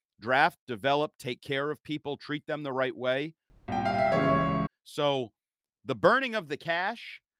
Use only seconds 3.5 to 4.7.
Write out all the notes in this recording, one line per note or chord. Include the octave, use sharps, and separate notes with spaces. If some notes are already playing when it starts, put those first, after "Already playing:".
C2 A#2 G5
F5
E5
C#2 C#3 E3 C#5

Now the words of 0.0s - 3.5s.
Draft, develop, take care of people, treat them the right way.